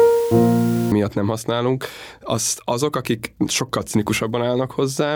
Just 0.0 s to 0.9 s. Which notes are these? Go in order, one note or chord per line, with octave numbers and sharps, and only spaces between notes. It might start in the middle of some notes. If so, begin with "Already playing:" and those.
Already playing: A#4
A#2 F3